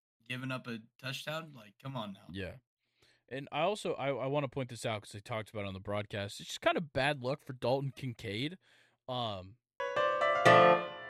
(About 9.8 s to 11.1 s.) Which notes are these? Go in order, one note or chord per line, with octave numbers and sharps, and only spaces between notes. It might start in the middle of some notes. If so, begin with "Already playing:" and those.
Already playing: B4 C#5
C5 D5
D5 E5
F5
D3 F3 A3 D5 E5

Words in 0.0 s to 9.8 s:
giving up a touchdown. Like, come on now. Yeah. And I also I, I want to point this out because they talked about it on the broadcast. It's just kind of bad luck for Dalton Kincaid. Um,